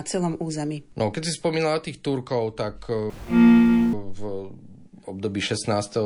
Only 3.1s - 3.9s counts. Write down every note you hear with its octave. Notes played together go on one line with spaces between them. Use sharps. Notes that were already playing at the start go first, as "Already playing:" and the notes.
F3 A#3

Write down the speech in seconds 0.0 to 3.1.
celom území. No, keď si spomínala tých Turkov, tak eh,